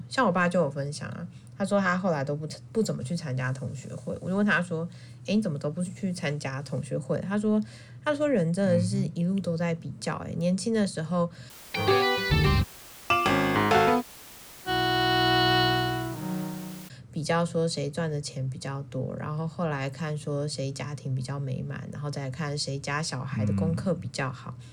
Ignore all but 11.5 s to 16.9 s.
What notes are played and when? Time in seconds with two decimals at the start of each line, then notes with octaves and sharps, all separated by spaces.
11.75 F2 G#2 D#3 G5
11.88 B3 G4 G#4 C#5
12.02 B4
12.17 G3
12.31 F1 D2 D#3 A4
12.45 F#1 C#2 G2 C4 G4 C6
13.10 F4 D6 E7 F#7
13.26 G#1 C#4
13.56 G#2
13.71 G#1 F#4 A4 F5
13.87 B3
14.67 B1 E4 F#4
16.14 D#3 F#3